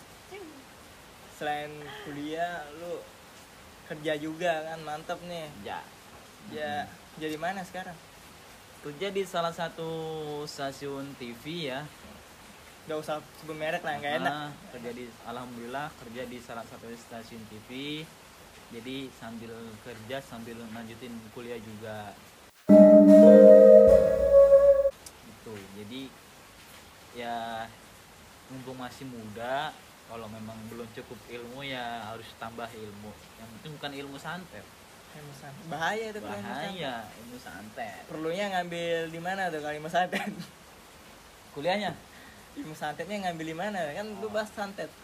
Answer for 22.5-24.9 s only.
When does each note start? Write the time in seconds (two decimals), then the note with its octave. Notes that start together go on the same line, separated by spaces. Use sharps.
22.69 G3 G#3 D4 D#5
23.07 D#5
23.23 A#4 C5
23.87 A#1 C#5